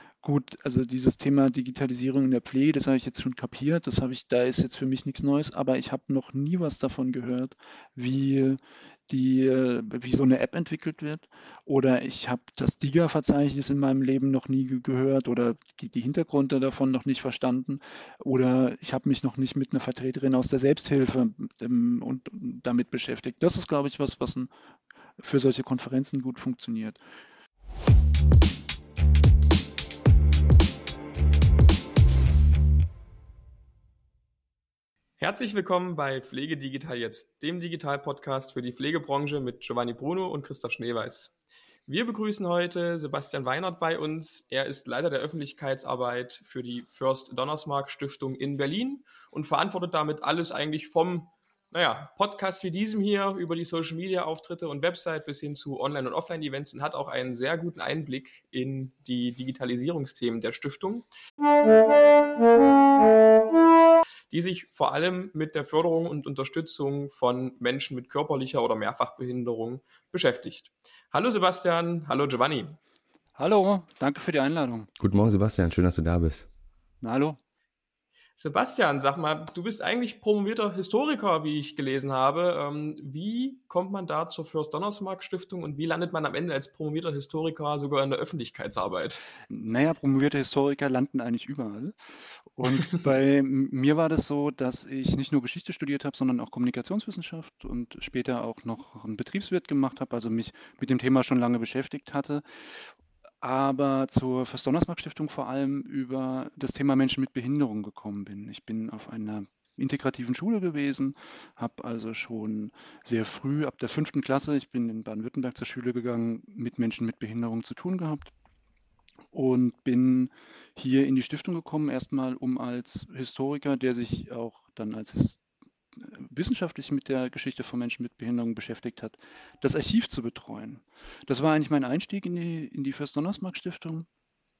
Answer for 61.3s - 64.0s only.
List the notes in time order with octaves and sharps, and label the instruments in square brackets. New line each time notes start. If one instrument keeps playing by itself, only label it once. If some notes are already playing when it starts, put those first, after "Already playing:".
[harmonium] D4
A3
D4
A#3
C#4
A3
E4